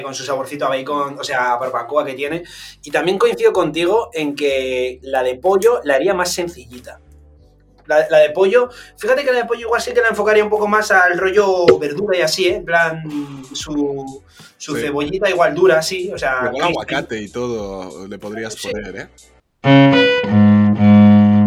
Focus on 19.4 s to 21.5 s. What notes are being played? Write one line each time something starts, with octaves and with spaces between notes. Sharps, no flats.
C#3
B4
G#2
G#2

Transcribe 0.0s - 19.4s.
con su saborcito a bacon, o sea, a barbacoa que tiene. Y también coincido contigo en que la de pollo la haría más sencillita. La, la de pollo, fíjate que la de pollo igual sí que la enfocaría un poco más al rollo verdura y así, ¿eh? En plan, su, su Sí. cebollita igual dura, sí, o sea... Crispy. aguacate y todo le podrías Sí. poner, ¿eh?